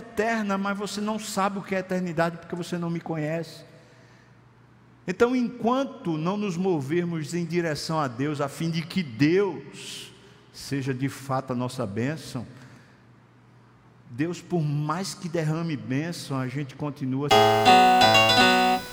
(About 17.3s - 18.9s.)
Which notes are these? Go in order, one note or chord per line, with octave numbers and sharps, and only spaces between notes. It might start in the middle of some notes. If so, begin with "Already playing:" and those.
A2 G#4
F#3 B3
A2 B4
C#5
B4
F#3 B3